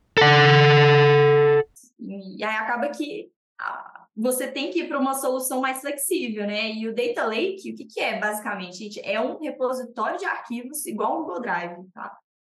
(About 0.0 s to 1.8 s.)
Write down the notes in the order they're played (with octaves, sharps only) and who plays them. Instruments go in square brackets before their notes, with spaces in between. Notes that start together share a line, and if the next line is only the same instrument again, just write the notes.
[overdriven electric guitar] A4 F#5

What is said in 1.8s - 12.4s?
e aí acaba que você tem que ir para uma solução mais flexível, né? E o Data Lake, o que, que é, basicamente? Gente, é um repositório de arquivos igual o Google Drive, tá?